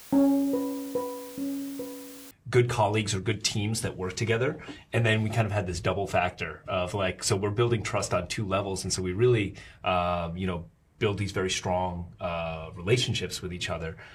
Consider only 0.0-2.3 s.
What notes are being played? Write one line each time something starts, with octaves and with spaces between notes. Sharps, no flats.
C#4
B4
B4
C#4
B4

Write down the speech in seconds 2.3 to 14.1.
good colleagues or good teams that work together. And then we kind of had this double factor of like, so we're building trust on two levels. And so we really, um, you know, build these very strong, uh, relationships with each other.